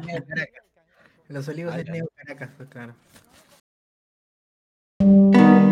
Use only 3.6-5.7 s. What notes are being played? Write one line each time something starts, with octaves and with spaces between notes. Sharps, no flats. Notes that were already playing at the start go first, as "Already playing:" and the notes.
G3
D#3 B3